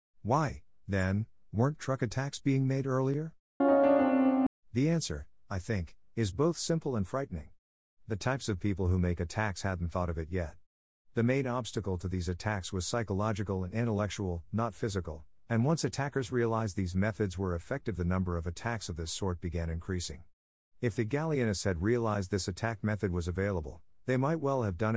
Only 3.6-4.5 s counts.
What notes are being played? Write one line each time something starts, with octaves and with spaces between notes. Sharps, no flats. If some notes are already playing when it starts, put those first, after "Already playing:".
Already playing: C#4 F4 F#4
D#4
D4
C4 D4